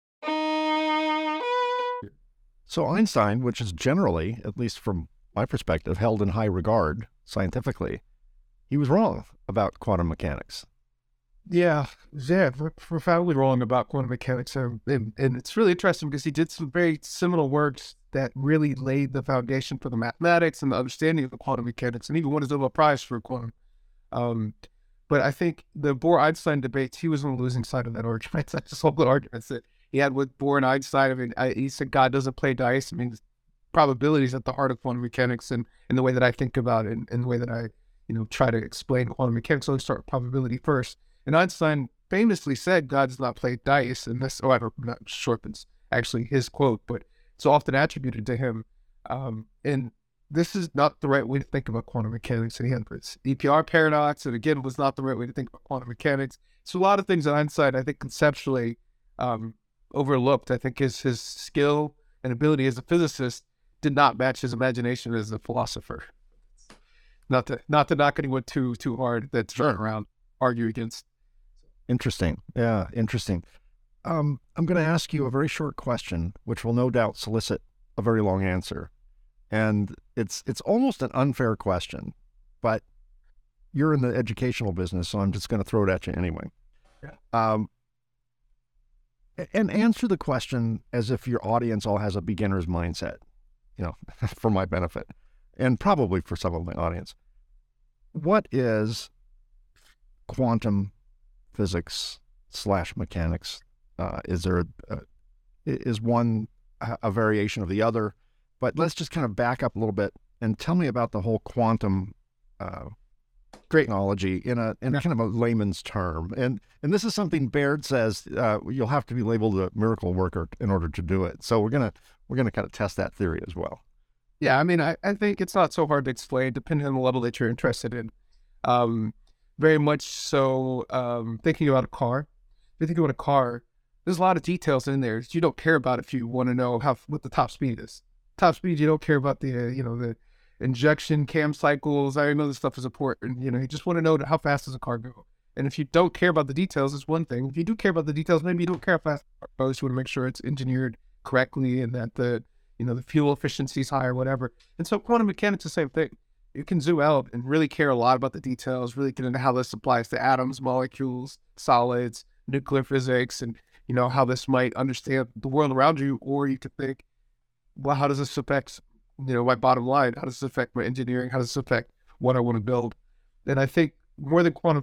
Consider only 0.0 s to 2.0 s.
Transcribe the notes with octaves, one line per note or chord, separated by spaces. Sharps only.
D#4
B4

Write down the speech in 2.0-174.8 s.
year. So Einstein, which is generally, at least from my perspective, held in high regard scientifically, he was wrong about quantum mechanics. Yeah, yeah, profoundly wrong about quantum mechanics, and, and, it's really interesting because he did some very seminal works that really laid the foundation for the mathematics and the understanding of the quantum mechanics, and even won his Nobel Prize for quantum. Um, but I think the Bohr Einstein debates, he was on the losing side of that argument. That's just all the arguments that he had with Bohr and Einstein. I mean, I, he said God doesn't play dice. I mean, probabilities at the heart of quantum mechanics, and in the way that I think about it, and, and the way that I, you know, try to explain quantum mechanics. So start with probability first and Einstein famously said God does not play dice, and this, oh, I'm not sure if it's actually his quote, but it's often attributed to him. Um, and this is not the right way to think about quantum mechanics. And this EPR paradox, and again, was not the right way to think about quantum mechanics. So a lot of things that Einstein, I think, conceptually um, overlooked. I think his his skill and ability as a physicist did not match his imagination as a philosopher. Not to not to knock anyone too too hard that's sure. around argue against Interesting. Yeah, interesting. Um, I'm going to ask you a very short question, which will no doubt solicit a very long answer. And it's it's almost an unfair question, but you're in the educational business, so I'm just going to throw it at you anyway. Yeah. Um, and answer the question as if your audience all has a beginner's mindset, you know, for my benefit, and probably for some of my audience. What is quantum physics slash mechanics? Uh, is there a, a, is one a variation of the other? But let's just kind of back up a little bit and tell me about the whole quantum uh, technology in a in kind of a layman's term. And and this is something Baird says uh, you'll have to be labeled a miracle worker in order to do it. So we're gonna we're gonna kind of test that theory as well. Yeah, I mean, I, I think it's not so hard to explain, depending on the level that you're interested in. Um, very much so um, thinking about a car. If you think about a car, there's a lot of details in there that you don't care about if you want to know how what the top speed is. Top speed, you don't care about the uh, you know the injection cam cycles. I know this stuff is important. You know, you just want to know how fast does a car go. And if you don't care about the details, it's one thing. If you do care about the details, maybe you don't care how fast it goes. You want to make sure it's engineered correctly and that the you know the fuel efficiency is high or whatever. And so quantum mechanics the same thing you can zoom out and really care a lot about the details, really get into how this applies to atoms, molecules, solids, nuclear physics, and you know how this might understand the world around you. Or you could think, well, how does this affect you know my bottom line? How does this affect my engineering? How does this affect what I want to build? And I think more than quantum